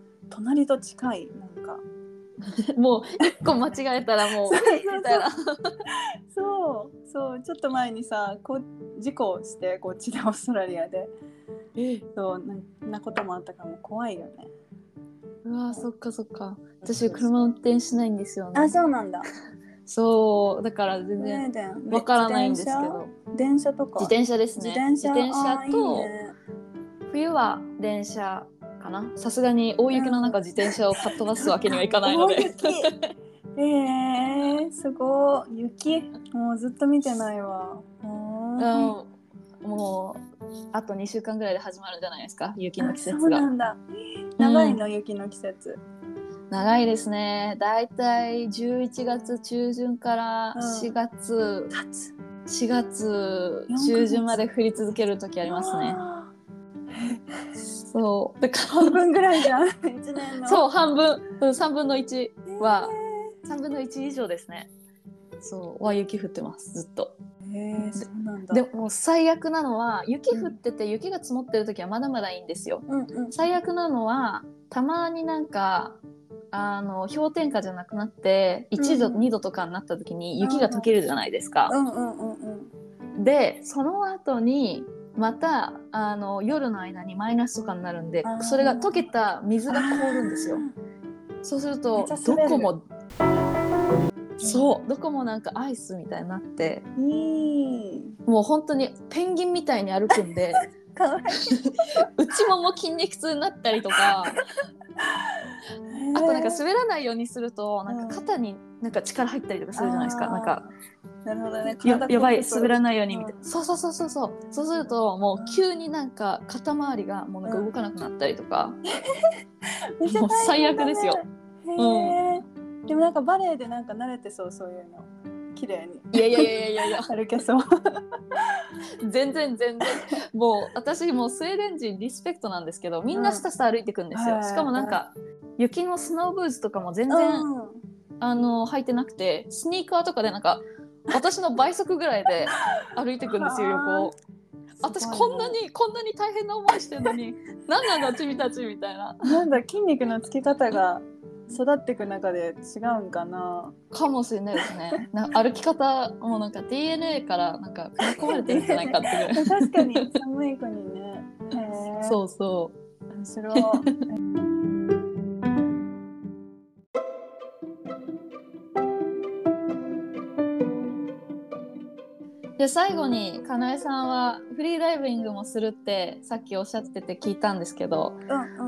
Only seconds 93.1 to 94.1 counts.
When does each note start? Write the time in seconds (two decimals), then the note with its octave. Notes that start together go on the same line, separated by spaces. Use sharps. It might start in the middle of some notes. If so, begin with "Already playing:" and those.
93.20 F#2 C#3 F#3 E4
93.37 E4
93.54 E4
93.72 F4
93.89 C#3 E3 G3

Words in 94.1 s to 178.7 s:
そう。どこもなんかアイスみたいになって。いいもう本当にペンギンみたいに歩くんで。か内 もも筋肉痛になったりとか。あとなんか滑らないようにするとなんか肩になんか力入ったりとかするじゃないですか、あー。なんかなるほどね。ややばい滑らいないようにみたいな、うん。そうそうそうそうそう。そうするともう急になんか肩周りがもうなんか動かなくなったりとか、もう最悪ですよ。へえ、でもなんかバレエでなんか慣れてそうそういうの。綺麗に。いやいやいやいやいや。歩けそう。全然全然。もう私もうスウェーデン人リスペクトなんですけどみんなスタスタ歩いてくんですよ、うん。しかもなんか雪のスノーブーツとかも全然、うん。あの履いてなくてスニーカーとかでなんか私の倍速ぐらいで歩いてくんですよ 横。を。私こんなにこんなに大変な思いしてるのに何なんだ君たちみたいな。なんだ筋肉のつき方が育っていく中で違うんかな。かもしれないですね。な歩き方もなんか DNA からなんか組み込まれてるんじゃないかっていう。ぐらい確かに寒い国ね。へえそうそ面白いで最後にかなえさんはフリーダイビングもするってさっきおっしゃってて聞いたんですけどうんうん。